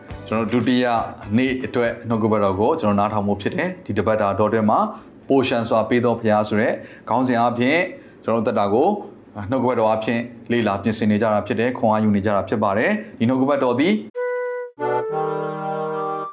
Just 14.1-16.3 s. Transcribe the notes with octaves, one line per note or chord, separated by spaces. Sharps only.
B4
B2 D4 A4
D#3 G3
D6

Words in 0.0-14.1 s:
ကျွန်တော်ဒုတိယနေ့အတွက်နှုတ်ကပတ်တော်ကိုကျွန်တော်နားထောင်မှုဖြစ်တယ်ဒီတပတ်တာတော်တွင်မှာပိုရှန်စွာပေးသောဖရားဆိုတဲ့ခေါင်းစဉ်အဖြစ်ကျွန်တော်တက်တာကိုနှုတ်ကပတ်တော်အဖြစ်လေ့လာပြင်ဆင်နေကြတာဖြစ်တယ်ခွန်အားယူနေကြတာဖြစ်ပါတယ်ဒီနှုတ်ကပတ်တော်သည်